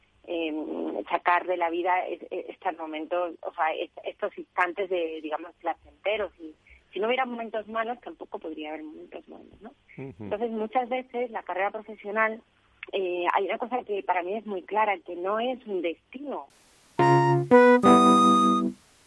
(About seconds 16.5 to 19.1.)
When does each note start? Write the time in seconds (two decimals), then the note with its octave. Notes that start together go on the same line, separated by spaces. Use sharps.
16.99 C#3 F4 A#5
17.51 B3 B4
17.83 G3 B3 E4 D#6